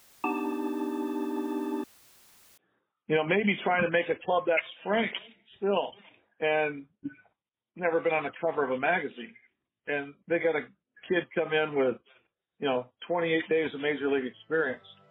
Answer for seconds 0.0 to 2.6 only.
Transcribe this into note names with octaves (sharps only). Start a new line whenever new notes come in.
B3 D4 D#4 G4 A5